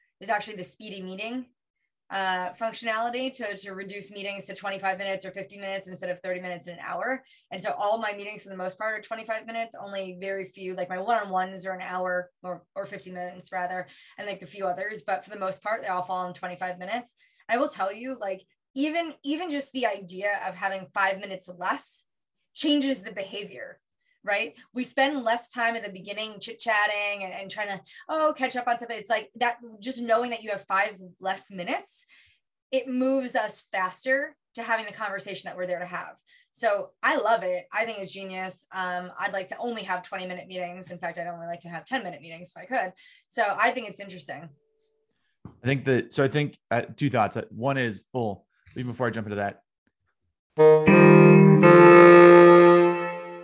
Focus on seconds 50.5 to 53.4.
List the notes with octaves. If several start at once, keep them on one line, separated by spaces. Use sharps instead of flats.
D#3
D#3 F3 G3
F3 A4